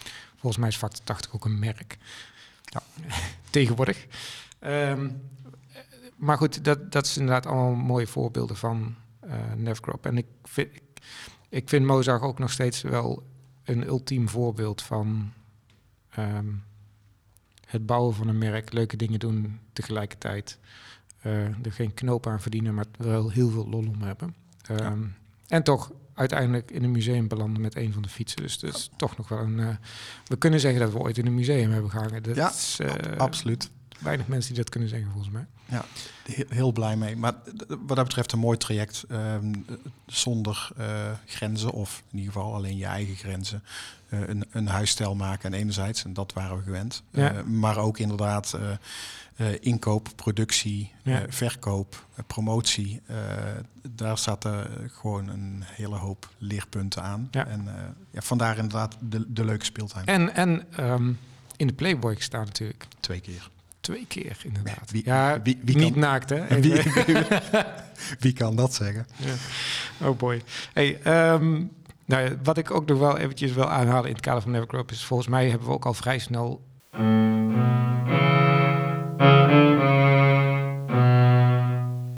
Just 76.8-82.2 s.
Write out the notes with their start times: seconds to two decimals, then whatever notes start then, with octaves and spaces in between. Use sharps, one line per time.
76.94 A2
77.50 B2
78.07 C#3 E3
79.19 C#3 E3
79.48 D3
79.77 C#3
80.89 B2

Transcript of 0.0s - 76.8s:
volgens mij is Factor 80 ook een merk. Ja. Tegenwoordig. Ehm, eh, maar goed, dat, dat is inderdaad allemaal mooie voorbeelden van eh Never Grow Up. En ik vind, ik, ik vind Mozart ook nog steeds wel een ultiem voorbeeld van ehm, het bouwen van een merk, leuke dingen doen tegelijkertijd. eh, er geen knoop aan verdienen, maar wel heel veel lol om hebben. Ehm, En toch uiteindelijk in een museum belanden met een van de fietsen. Dus dat is toch nog wel een... eh, we kunnen zeggen dat we ooit in een museum hebben gehangen. Dat Ja, is, eh, Absoluut. Weinig mensen die dat kunnen zeggen, volgens mij. Ja, he- heel blij mee. Maar wat dat betreft een mooi traject. ehm, zonder eh, grenzen, of in ieder geval alleen je eigen grenzen. Eh, een, een huisstijl maken en enerzijds, en dat waren we gewend. Ja. Eh, maar ook inderdaad inkoop, productie, Ja. verkoop, promotie. daar zaten gewoon een hele hoop leerpunten aan. Ja. En ja, vandaar inderdaad de, de leuke speeltuin. En, en ehm, in de Playboy gestaan natuurlijk. Twee keer. Twee keer, inderdaad. Wie- ja, wie- wie niet kan- naakt, hè? Wie, kan dat zeggen? Ja. Oh boy. Hey, ehm, nou, wat ik ook nog wel eventjes wil aanhalen in het kader van Never Grow Up is... volgens mij hebben we ook al vrij snel